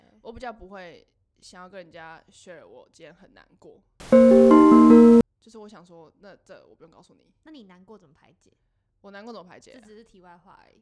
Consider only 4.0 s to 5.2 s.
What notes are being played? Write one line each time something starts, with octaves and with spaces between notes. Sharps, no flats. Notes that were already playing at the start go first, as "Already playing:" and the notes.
A#3 C5
G4
D#4 C6
A#3
A#3 A#4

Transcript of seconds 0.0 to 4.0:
我比较不会 想要跟人家 share 我今天很难过，